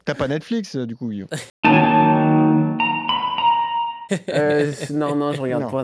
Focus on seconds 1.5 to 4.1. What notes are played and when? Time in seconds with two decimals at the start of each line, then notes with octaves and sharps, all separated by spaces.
1.64 D#3 F#3 A#3 D#4 A5
1.73 G#5
1.80 A5
2.80 A#5
3.09 B5
3.38 A#5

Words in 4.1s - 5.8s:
Euh, non, non, je regarde pas.